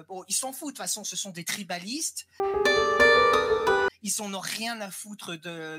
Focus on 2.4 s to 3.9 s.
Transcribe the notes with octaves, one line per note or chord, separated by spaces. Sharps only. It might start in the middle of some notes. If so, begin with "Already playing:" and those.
Already playing: G4
G#4
D5
A4
A#4 D5
B4
A4 D#6
A4
G4 B4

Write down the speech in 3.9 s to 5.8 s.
Ils en ont rien à foutre de,